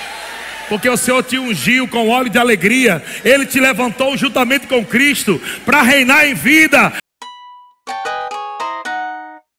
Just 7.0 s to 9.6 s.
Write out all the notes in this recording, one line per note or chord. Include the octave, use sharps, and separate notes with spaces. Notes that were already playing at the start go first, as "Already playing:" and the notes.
B5
C#5 G5 A5
B4 D#5 G5 G#5
G#4 C#5
E4 C5 D#5 A#5
D#4 F#5